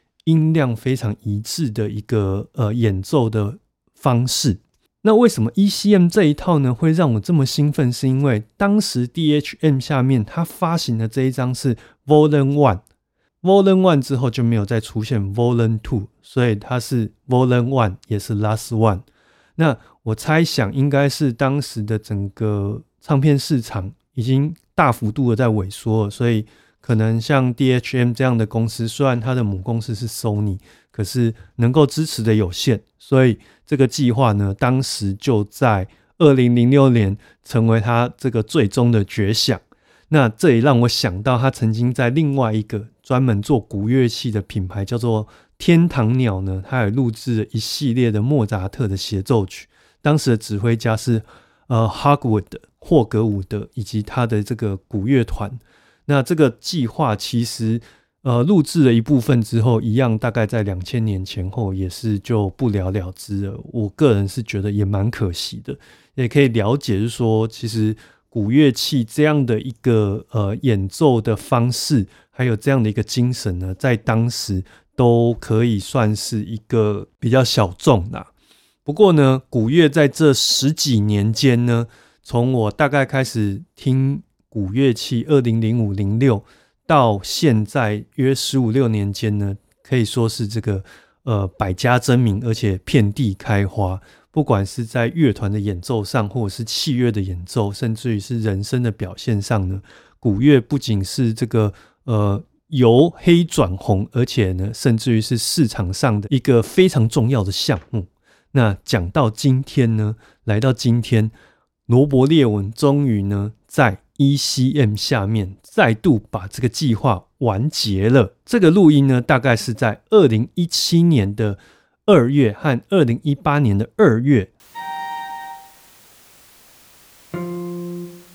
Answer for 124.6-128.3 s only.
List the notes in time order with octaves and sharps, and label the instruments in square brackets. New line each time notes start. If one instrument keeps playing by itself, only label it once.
[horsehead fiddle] G5 A#5
[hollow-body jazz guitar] F3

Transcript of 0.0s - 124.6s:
音量非常一致的一个呃演奏的方式。那为什么 ECM 这一套呢会让我这么兴奋？是因为当时 DHM 下面它发行的这一张是 Volume One，Volume One 之后就没有再出现 Volume Two，所以它是 Volume One 也是 Last One。那我猜想应该是当时的整个唱片市场已经大幅度的在萎缩，所以 可能像 DHM 这样的公司，虽然它的母公司是 Sony，可是能够支持的有限，所以这个计划呢，当时就在二零零六年成为他这个最终的绝响。那这也让我想到，他曾经在另外一个专门做古乐器的品牌叫做。天堂鸟呢，他也录制了一系列的莫扎特的协奏曲。当时的指挥家是 呃 Hogwood 霍格伍德以及他的这个古乐团。那这个计划其实呃录制了一部分之后，一样大概在两千年前后也是就不了了之了。我个人是觉得也蛮可惜的。也可以了解，是说其实古乐器这样的一个呃演奏的方式，还有这样的一个精神呢，在当时。都可以算是一个比较小众的。不过呢，古乐在这十几年间呢，从我大概开始听古乐器，二零零五零六到现在约十五六年间呢，可以说是这个呃百家争鸣，而且遍地开花。不管是在乐团的演奏上，或者是器乐的演奏，甚至于是人声的表现上呢，古乐不仅是这个呃。由黑转红，而且呢，甚至于是市场上的一个非常重要的项目。那讲到今天呢，来到今天，罗伯列文终于呢，在 ECM 下面再度把这个计划完结了。这个录音呢，大概是在二零一七年的二月和二零一八年的二月。